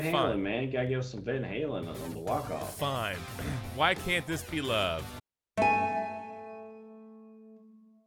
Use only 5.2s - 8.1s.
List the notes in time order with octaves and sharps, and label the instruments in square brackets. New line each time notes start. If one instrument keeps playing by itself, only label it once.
[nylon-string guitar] A3 G#5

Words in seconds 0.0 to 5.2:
Van Halen, fine. man. You gotta give us some Van Halen on the walk off. Fine. Why can't this be love?